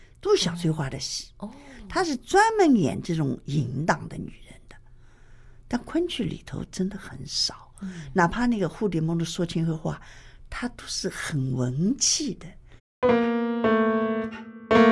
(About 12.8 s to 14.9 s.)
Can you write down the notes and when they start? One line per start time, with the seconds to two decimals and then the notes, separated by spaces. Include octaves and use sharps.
13.03 B3
13.09 A#3
13.64 A3
14.71 A3
14.75 A#3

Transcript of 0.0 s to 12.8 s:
都是小翠花的戏，哦，她是专门演这种淫荡的女人的，但昆曲里头真的很少，哪怕那个蝴蝶梦的说情和话，她都是很文气的，